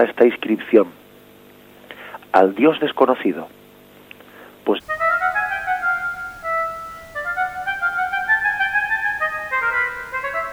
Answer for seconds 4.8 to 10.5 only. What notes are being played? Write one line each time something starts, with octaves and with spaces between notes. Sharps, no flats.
D#5
E5
F5
F#5
G#5
G5
F#5
F5
E5
D5
F5
F#5
G5
F5
F#5
G5
A5
G#5
G5
G#5
A5
G#5
D#5
C5
A#4
B4
C5
C#5
E5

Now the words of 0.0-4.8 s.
esta inscripción. Al Dios desconocido. Pues